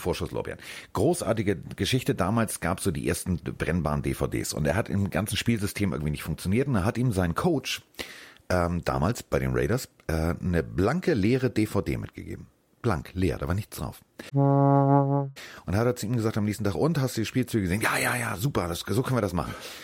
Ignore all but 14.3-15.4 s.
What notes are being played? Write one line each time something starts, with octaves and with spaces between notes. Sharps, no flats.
C#3